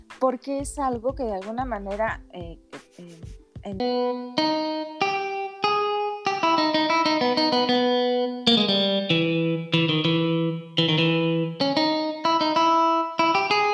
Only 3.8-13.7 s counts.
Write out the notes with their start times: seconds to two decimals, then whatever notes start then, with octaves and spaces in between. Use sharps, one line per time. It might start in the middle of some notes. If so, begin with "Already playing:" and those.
Already playing: B3
4.38 D#4
5.02 G4
5.64 G#4
6.27 G4
6.43 E4
6.58 D#4
6.74 D#4
6.90 E4
7.06 D#4
7.21 B3
7.37 D#4
7.52 B3
7.69 B3
8.47 A#3
8.57 G#3
8.69 G3
9.10 E3
9.74 E3
9.89 D#3
10.05 E3
10.78 E3
10.89 D#3
10.98 E3
11.61 C#4
11.77 D#4
12.25 E4
12.41 D#4
12.56 E4
13.19 E4
13.35 G4
13.51 G#4